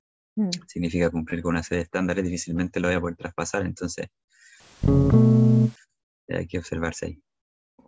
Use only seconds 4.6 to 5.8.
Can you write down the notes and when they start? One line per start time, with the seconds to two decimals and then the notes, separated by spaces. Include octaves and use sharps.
4.83 F1 C#3
5.12 B2 A3